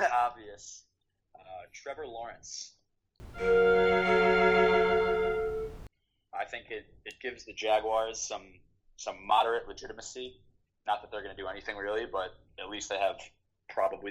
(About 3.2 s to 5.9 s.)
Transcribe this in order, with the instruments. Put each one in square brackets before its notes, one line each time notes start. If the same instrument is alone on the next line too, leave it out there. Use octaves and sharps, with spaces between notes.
[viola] F#3 F5 [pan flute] A#4
[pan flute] A4